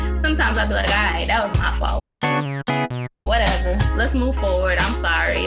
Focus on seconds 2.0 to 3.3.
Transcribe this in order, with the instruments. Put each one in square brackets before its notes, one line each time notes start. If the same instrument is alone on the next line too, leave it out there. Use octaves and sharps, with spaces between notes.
[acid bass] D3 [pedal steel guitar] B3 D4 F#4 C#5
[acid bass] C#3
D3
C#3
[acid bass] C#3 [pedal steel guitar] B3 E4 G#4
[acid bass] B2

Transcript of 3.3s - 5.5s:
Whatever. Let's move forward. I'm sorry.